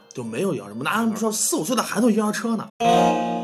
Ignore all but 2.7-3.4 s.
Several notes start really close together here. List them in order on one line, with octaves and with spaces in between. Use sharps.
A#3 F3 F#4 D#4 C#4